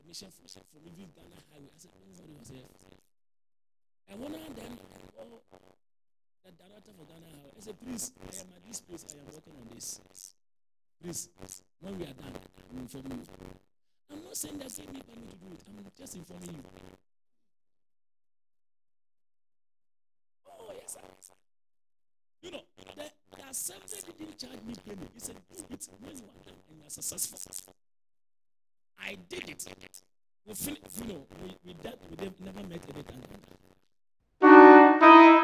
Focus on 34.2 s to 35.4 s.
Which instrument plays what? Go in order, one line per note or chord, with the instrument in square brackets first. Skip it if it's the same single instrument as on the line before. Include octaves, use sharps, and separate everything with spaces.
[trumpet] D4 [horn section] D#4 F#4
[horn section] D#4 D#5 [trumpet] E4